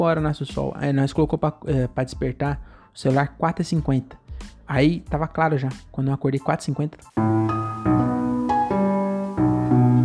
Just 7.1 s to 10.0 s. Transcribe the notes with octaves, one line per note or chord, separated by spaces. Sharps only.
A2
D#6
B1
B3
G#5
G3
B1
B2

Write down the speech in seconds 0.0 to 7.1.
horas nasce o sol. Aí nós colocou para é, despertar o celular 4,50. Aí tava claro já. Quando eu acordei 4,50, tá